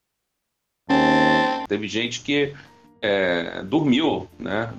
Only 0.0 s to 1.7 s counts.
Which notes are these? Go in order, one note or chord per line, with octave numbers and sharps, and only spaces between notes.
D#2 C4 C#4 A5